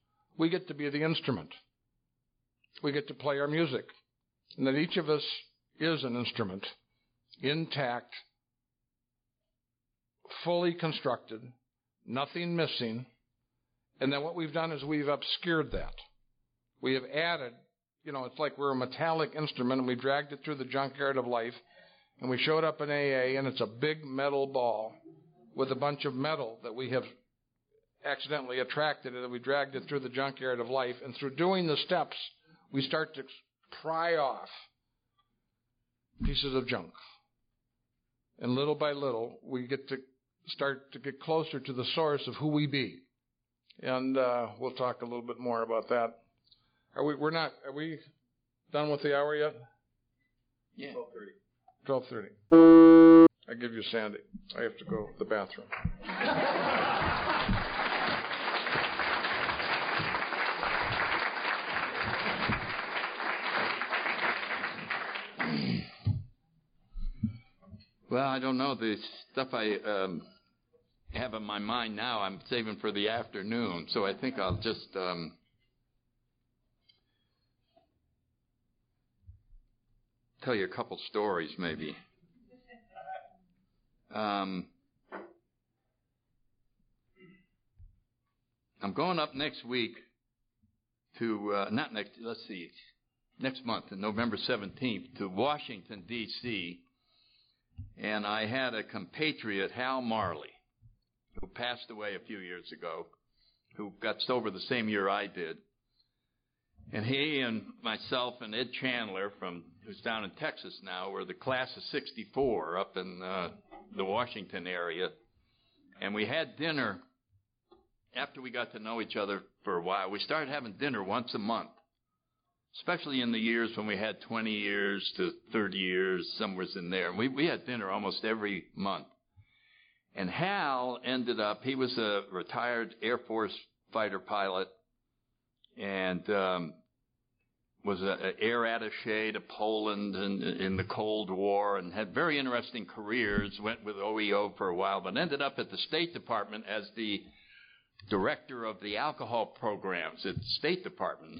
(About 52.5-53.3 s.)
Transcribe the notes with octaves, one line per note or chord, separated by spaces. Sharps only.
E3